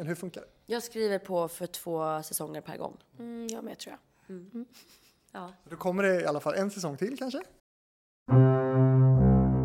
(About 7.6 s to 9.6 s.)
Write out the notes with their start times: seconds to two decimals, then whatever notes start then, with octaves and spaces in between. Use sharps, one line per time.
8.29 C3
9.16 C2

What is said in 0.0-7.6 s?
Eller hur funkar det? Jag skriver på för två säsonger per gång. mm, ja, men jag tror jag. Ja. Då kommer det i alla fall en säsong till kanske?